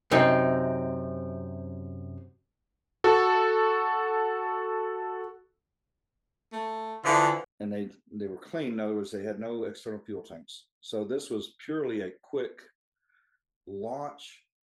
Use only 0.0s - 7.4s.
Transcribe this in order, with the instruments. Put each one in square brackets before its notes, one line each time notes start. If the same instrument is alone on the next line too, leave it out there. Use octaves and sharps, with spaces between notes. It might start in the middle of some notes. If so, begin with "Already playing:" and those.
[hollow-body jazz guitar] F#2 C3 C4 D#4
[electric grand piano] F#4 A4
[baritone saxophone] A3
[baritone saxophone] D3 [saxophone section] E3 F3